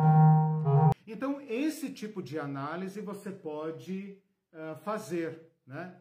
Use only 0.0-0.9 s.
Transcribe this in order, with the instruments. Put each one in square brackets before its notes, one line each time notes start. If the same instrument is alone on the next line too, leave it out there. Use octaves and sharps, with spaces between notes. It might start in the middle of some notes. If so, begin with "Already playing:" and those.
Already playing: [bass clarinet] D#3
C#3
D#3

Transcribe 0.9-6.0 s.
Então, esse tipo de análise você pode ah, fazer. Né?